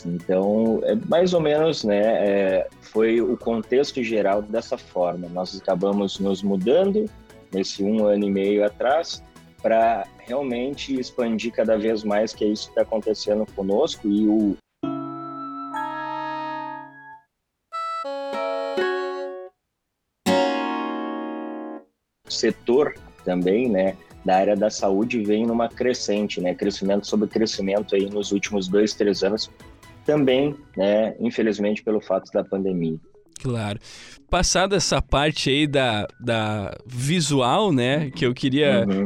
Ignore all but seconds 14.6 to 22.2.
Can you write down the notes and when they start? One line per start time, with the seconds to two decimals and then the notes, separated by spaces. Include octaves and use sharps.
14.83 C#3 E4 E6
15.74 D#4 A5 G#6
17.73 E5
18.04 C#4
18.33 A#4 E5
18.77 F#4 C#5
20.26 A#3 C#4 D#4 F4 F#4